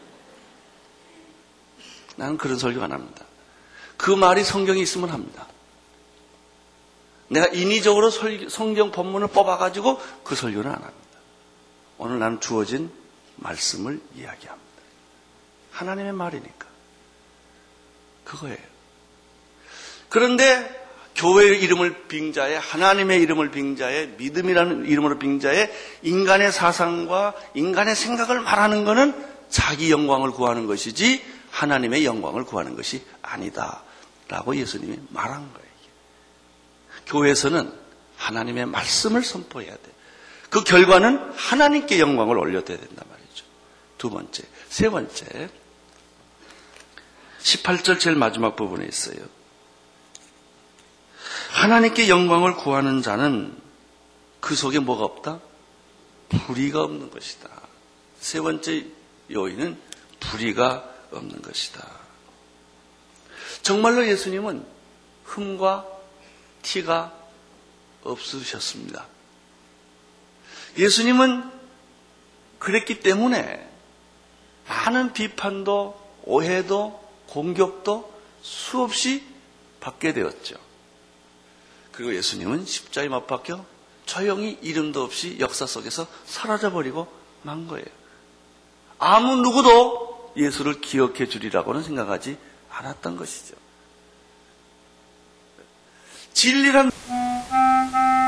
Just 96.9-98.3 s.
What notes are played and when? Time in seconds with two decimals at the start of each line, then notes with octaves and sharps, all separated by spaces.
97.08 B3
97.50 C4
97.93 C4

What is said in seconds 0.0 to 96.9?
나는 그런 설교 안 합니다. 그 말이 성경에 있으면 합니다. 내가 인위적으로 성경 본문을 뽑아가지고 그 설교는 안 합니다. 오늘 나는 주어진 말씀을 이야기합니다. 하나님의 말이니까. 그거예요. 그런데 교회의 이름을 빙자해 하나님의 이름을 빙자해 믿음이라는 이름으로 빙자해 인간의 사상과 인간의 생각을 말하는 것은 자기 영광을 구하는 것이지 하나님의 영광을 구하는 것이 아니다. 라고 예수님이 말한 거예요. 교회에서는 하나님의 말씀을 선포해야 돼. 그 결과는 하나님께 영광을 올려야 된단 말이죠. 두 번째. 세 번째. 18절 제일 마지막 부분에 있어요. 하나님께 영광을 구하는 자는 그 속에 뭐가 없다? 불의가 없는 것이다. 세 번째 요인은 불의가 없는 것이다. 정말로 예수님은 흠과 티가 없으셨습니다. 예수님은 그랬기 때문에 많은 비판도 오해도 공격도 수없이 받게 되었죠. 그리고 예수님은 십자에 못 박혀 조용히 이름도 없이 역사 속에서 사라져버리고 만 거예요. 아무 누구도 예수를 기억해 주리라고는 생각하지 않았던 것이죠. 진리란